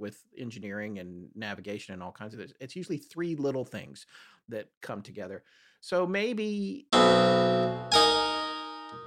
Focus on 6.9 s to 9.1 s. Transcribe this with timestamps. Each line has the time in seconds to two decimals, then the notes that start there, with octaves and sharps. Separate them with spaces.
6.93 B1 B2 C4
7.92 D#4 A#4 G#5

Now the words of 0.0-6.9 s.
with engineering and navigation and all kinds of this. It's usually three little things that come together. So maybe